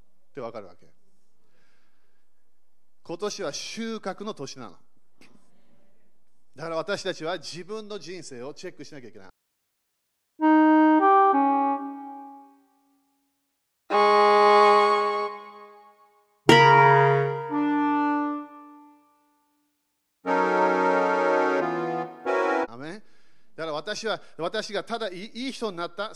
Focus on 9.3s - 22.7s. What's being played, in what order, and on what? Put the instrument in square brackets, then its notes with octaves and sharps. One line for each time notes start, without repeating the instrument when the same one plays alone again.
[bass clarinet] D#4
G4
C#4
[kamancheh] G#3 C#6
[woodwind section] C#3 [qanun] A#4 B5
[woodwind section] D4
[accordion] F#3 C#4 D#4 A4 A#4
E3 B3 F4
C4 C#4 E4 F#4 A#4 B4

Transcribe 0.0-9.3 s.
って分かるわけ。今年は収穫の年なの。だから私たちは自分の人生をチェックしなきゃいけない。